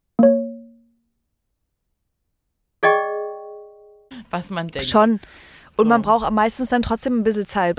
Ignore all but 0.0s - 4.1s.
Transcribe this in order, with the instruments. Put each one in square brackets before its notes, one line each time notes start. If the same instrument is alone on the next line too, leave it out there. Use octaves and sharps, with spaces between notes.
[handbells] A#3 C#5
[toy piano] G#4 D5 D#5 G5 C#6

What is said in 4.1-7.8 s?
was man denkt. Schon. Und So. man braucht am meistens dann trotzdem ein bisschen Zeit.